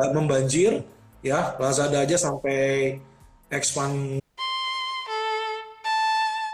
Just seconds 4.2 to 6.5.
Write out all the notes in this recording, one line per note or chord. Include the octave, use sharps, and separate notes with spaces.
C6
A4
A5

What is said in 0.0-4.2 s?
membanjir ya. Lazada aja sampai expand